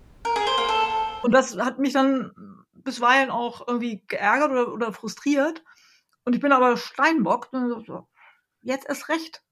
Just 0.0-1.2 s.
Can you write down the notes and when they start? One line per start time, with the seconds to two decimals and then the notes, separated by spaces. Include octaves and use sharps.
0.25 A#4
0.36 G#4
0.47 C5
0.58 A#3
0.69 A4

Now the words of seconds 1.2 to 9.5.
Und das hat mich dann bisweilen auch irgendwie geärgert oder, oder frustriert. Und ich bin aber Steinbock, jetzt erst recht.